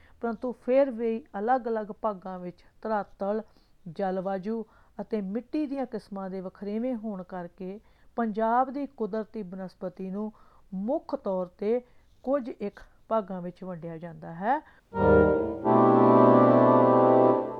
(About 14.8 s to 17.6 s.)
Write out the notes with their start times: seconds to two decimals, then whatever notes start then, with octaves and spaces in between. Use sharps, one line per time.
14.94 D#2 G#2 G3 A#4
15.30 A2
15.64 B2 A3 C4 D4 E4 G4